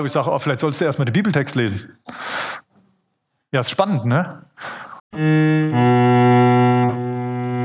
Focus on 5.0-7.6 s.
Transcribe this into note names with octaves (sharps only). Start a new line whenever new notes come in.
D#3
B2
B2